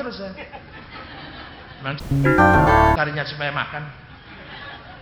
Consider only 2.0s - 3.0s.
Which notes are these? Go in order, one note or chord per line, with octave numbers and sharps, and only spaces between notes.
C#3
D#4 F#4 C5
F#2 D4 F4 G5
F#1 A2 C3 D#3 A3 F5
D1 E4 A4 C#5 G5 G6